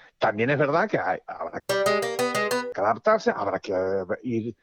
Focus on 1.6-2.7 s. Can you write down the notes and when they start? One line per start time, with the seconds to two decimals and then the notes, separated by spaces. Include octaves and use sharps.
1.69 G3
1.86 G#3
2.02 A#3
2.19 B3
2.35 G#3
2.51 B3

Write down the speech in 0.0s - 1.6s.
También es verdad que habrá